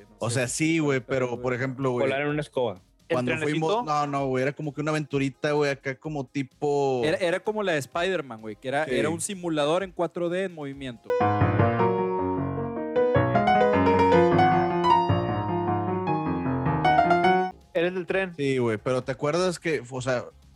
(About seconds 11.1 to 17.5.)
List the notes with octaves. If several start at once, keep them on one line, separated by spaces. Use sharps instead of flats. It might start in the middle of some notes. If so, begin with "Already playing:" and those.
Already playing: B4
G#2
A#1
A#2
F#3 A#4
F#3
F#2
F#1
A#3
D#4
B3 B4
B1 C#5
G#3 F5
F#5
G#3
B4
F#2
A#4
F#2
A#4
F3 B4
G#1
F#5
F3
F3
B5
F3 A#5
A#1
G#2
F3
G#2
F#3
D#3 G#5
F2
F1
D#2
D#4 F#5
F5
F3
F5
F#3 F#5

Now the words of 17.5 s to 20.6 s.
güey. Eres del tren. Sí, güey, pero ¿te acuerdas que, o sea,